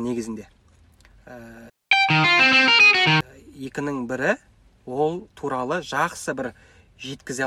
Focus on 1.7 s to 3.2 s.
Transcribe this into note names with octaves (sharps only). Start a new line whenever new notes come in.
G5
D#3
F4
C4
C4
A#4
G#4
F#4
D#3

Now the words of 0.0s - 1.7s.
негізінде. Ә,